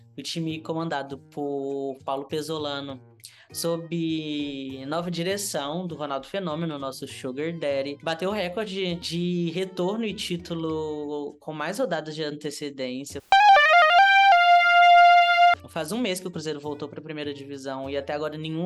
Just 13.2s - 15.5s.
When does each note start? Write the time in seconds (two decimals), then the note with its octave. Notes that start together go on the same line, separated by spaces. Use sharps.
13.32 G5
13.40 G#5
13.49 G5
13.56 D5
13.66 D#5
13.73 F5
13.82 D#5
13.90 F5
13.99 G5
14.32 F5